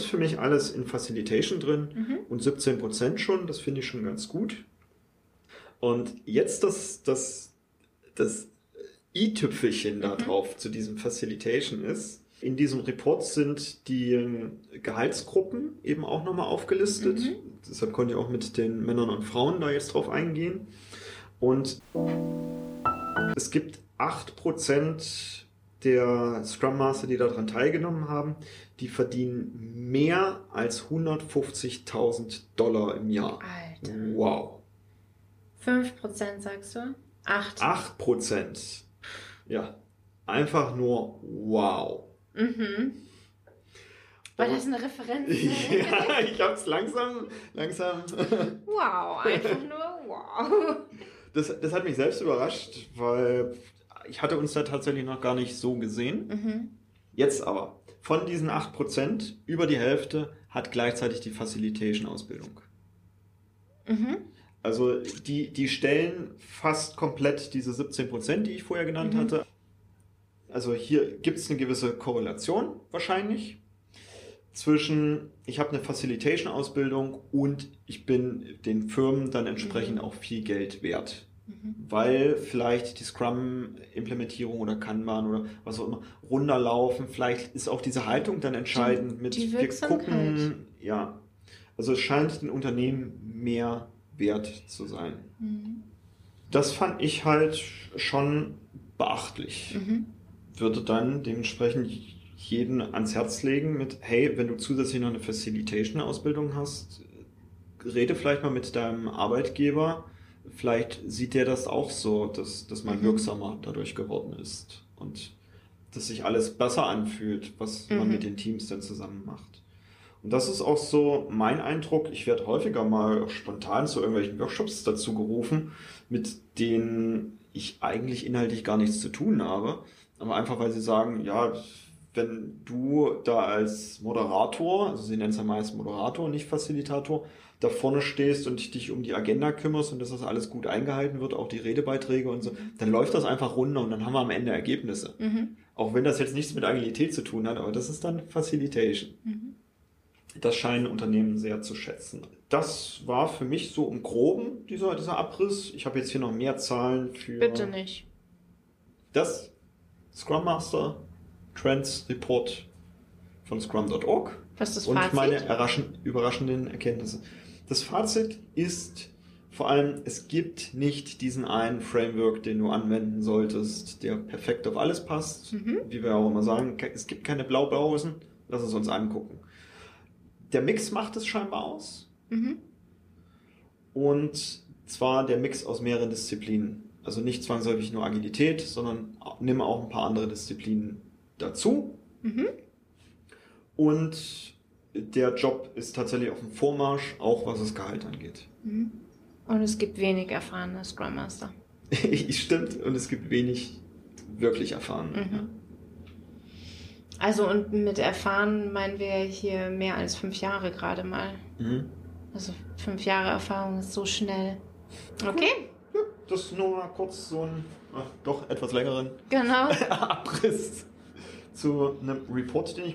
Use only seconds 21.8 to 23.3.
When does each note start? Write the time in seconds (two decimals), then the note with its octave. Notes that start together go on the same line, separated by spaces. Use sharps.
21.95 E3 B3 D4
22.85 E6
23.16 E3 A3 F#6